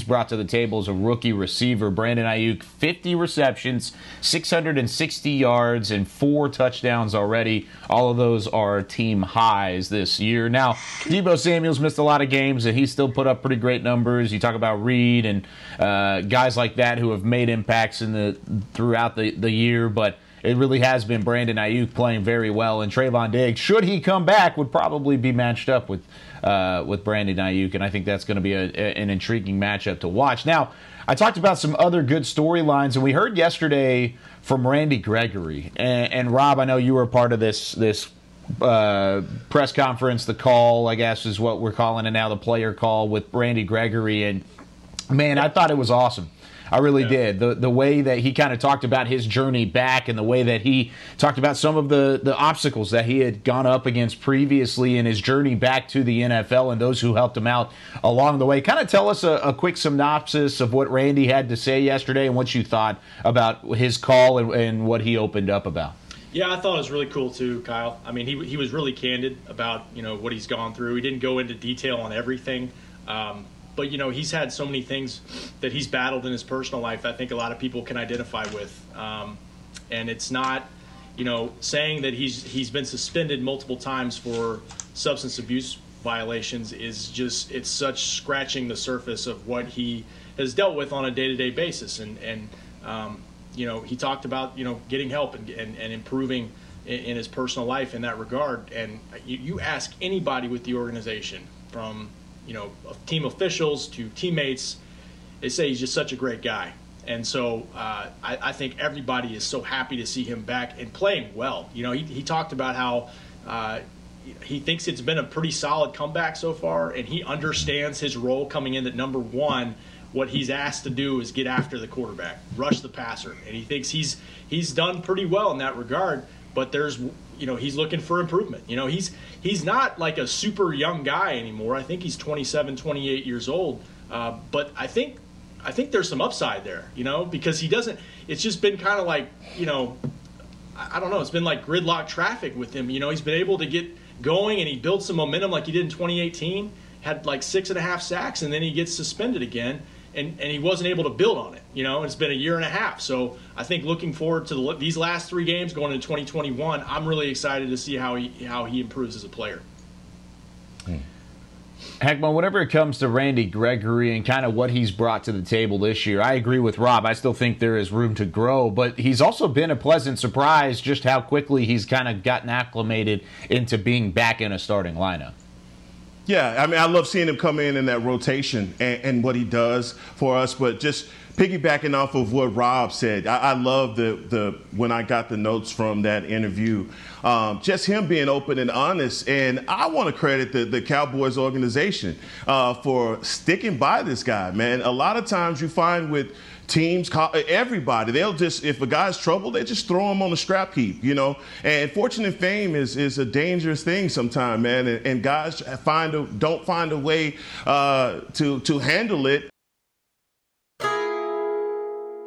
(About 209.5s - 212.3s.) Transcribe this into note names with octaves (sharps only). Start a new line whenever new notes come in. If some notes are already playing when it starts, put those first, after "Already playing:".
A#3 E4 F4 G#4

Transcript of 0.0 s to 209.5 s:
brought to the table as a rookie receiver. Brandon Aiyuk, 50 receptions, 660 yards, and four touchdowns already. All of those are team highs this year. Now, Deebo Samuel's missed a lot of games, and he still put up pretty great numbers. You talk about Reed and uh, guys like that who have made impacts in the throughout the, the year, but it really has been Brandon Aiyuk playing very well, and Trevon Diggs, should he come back, would probably be matched up with uh, with Brandon Aiyuk, and I think that's going to be a, a, an intriguing matchup to watch. Now, I talked about some other good storylines, and we heard yesterday from Randy Gregory and, and Rob. I know you were part of this this uh, press conference, the call, I guess, is what we're calling it now, the player call with Randy Gregory, and man, I thought it was awesome. I really yeah. did. The the way that he kind of talked about his journey back and the way that he talked about some of the, the obstacles that he had gone up against previously in his journey back to the NFL and those who helped him out along the way. Kind of tell us a, a quick synopsis of what Randy had to say yesterday and what you thought about his call and, and what he opened up about. Yeah, I thought it was really cool too, Kyle. I mean, he, he was really candid about you know what he's gone through. He didn't go into detail on everything, um, but you know he's had so many things that he's battled in his personal life. I think a lot of people can identify with, um, and it's not you know saying that he's he's been suspended multiple times for substance abuse violations is just it's such scratching the surface of what he has dealt with on a day to day basis, and and um, you know he talked about you know getting help and and, and improving in, in, his personal life in that regard. And you, you ask anybody with the organization from you know, team officials to teammates, they say he's just such a great guy. And so uh, I, I, think everybody is so happy to see him back and playing well. You know, he, he talked about how uh, he thinks it's been a pretty solid comeback so far, and he understands his role coming in at number one. What he's asked to do is get after the quarterback, rush the passer, and he thinks he's he's done pretty well in that regard. But there's you know he's looking for improvement. You know he's he's not like a super young guy anymore. I think he's 27, 28 years old. Uh, but I think I think there's some upside there. You know because he doesn't. It's just been kind of like you know I don't know. It's been like gridlock traffic with him. You know he's been able to get going and he built some momentum like he did in 2018. Had like six and a half sacks and then he gets suspended again and, and he wasn't able to build on it. You know, it's been a year and a half. So I think looking forward to the, these last three games going into 2021, I'm really excited to see how he how he improves as a player. Hmm. Heckman, whenever it comes to Randy Gregory and kind of what he's brought to the table this year, I agree with Rob. I still think there is room to grow, but he's also been a pleasant surprise just how quickly he's kind of gotten acclimated into being back in a starting lineup. Yeah, I mean, I love seeing him come in in that rotation and, and what he does for us. But just piggybacking off of what Rob said, I, I love the the when I got the notes from that interview, um, just him being open and honest. And I want to credit the the Cowboys organization uh, for sticking by this guy, man. A lot of times you find with teams, everybody. They'll just, if a guy's trouble, they just throw him on the scrap heap, you know. And fortune and fame is is a dangerous thing sometimes, man. And, and, guys find a, don't find a way uh, to to handle it.